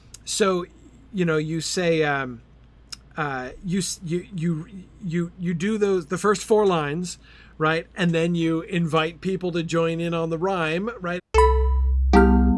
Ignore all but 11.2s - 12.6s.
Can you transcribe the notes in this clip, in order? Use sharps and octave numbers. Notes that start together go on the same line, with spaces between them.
C2 A4 B5
G3 B3 G4 F6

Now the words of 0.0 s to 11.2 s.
so, you know, you say. Um, uh, you you you you you do those the first four lines right? And then you invite people to join in on the rhyme, right?